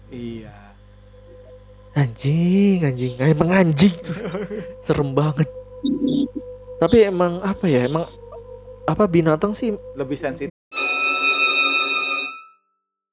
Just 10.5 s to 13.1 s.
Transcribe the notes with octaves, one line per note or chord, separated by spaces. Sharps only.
D#6 E6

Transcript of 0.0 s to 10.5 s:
Iya. Anjing, anjing. Emang anjing. Serem banget. Tapi emang apa ya? Emang apa binatang sih Lebih sensitif.